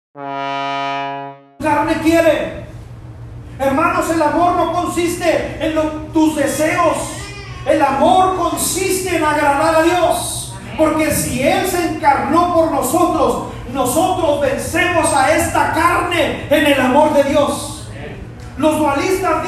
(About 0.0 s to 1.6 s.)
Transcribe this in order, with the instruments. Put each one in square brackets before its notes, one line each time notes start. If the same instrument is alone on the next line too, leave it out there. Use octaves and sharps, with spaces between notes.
[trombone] C#3